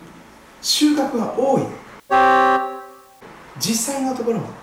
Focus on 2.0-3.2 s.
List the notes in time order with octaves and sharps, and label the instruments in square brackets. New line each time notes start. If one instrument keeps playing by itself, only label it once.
[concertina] C4 G4 C#5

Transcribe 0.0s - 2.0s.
収穫は多い。